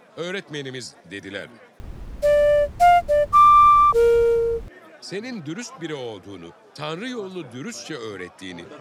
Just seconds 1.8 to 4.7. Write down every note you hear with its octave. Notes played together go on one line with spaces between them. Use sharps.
D5
F5
D5
D6
A#4